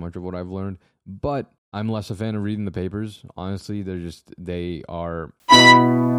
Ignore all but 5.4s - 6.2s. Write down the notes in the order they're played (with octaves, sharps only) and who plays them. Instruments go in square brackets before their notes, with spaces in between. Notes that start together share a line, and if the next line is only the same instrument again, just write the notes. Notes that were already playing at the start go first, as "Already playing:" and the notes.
[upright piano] B2 B3 E4 [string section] B5